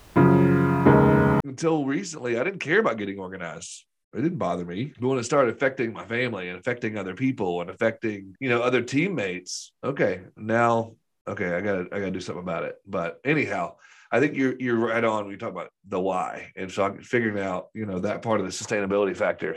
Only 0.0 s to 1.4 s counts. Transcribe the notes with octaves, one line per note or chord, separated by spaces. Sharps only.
F#2 C#3 F3
F1 D#2 C#3 G#3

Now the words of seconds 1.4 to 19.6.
Until recently, I didn't care about getting organized. It didn't bother me. But when it started affecting my family and affecting other people and affecting, you know, other teammates, okay, now, okay, I got to, I got to do something about it. But anyhow, I think you're you're right on when you talk about the why, and so I'm figuring out you know that part of the sustainability factor.